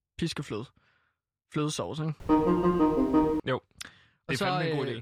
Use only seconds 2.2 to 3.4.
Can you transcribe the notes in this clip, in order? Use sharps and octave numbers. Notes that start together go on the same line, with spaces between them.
D#3
F3
F3
D#3
C3
D#3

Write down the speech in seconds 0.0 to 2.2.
piskefløde. Flødesovs, ikke?